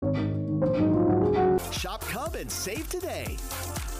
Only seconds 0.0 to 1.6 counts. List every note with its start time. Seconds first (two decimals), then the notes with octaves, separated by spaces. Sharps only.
0.02 G#1 C#5
0.17 G#2 D#3
0.32 G#1
0.47 G#2 D#3
0.62 A#1 C5
0.77 G#2 F#3 D#4
0.91 A#1 F4
1.07 G#2 F#3 F#4
1.21 C#2 G#4
1.36 C#3 F#3 F#4